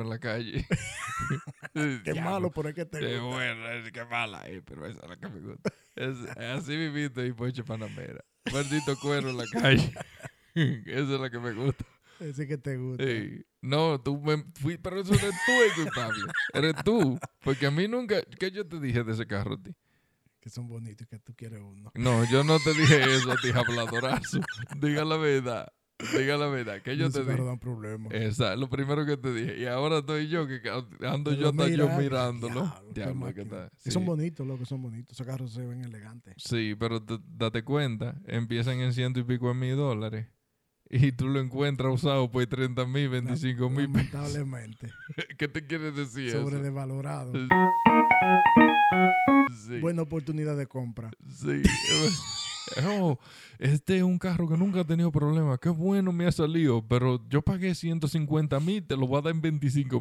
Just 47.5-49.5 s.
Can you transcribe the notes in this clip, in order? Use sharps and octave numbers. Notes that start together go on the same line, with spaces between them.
F#3 A#5
A#3 D#4 A#5
F#5
F#3 G#5
A#5
A#3 D#4 A#5
G#5
F#3 F#5
C#4 C#5